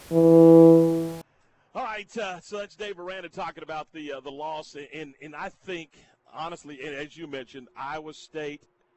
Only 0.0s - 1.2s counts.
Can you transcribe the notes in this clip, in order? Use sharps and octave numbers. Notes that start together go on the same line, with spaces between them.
E3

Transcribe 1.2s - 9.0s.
All right, uh, so that's Dave Aranda talking about the uh, the loss, and and I think honestly, and as you mentioned, Iowa State